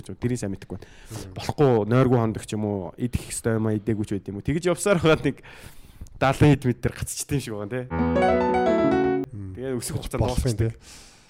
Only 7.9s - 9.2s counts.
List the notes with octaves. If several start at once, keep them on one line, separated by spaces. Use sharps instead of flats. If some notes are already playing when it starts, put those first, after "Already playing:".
Already playing: E2
B3
F#3 C#5
F#5
B3 E5
A5
F#3
F#5
A3 E4
E4
C#3
F#4
F#4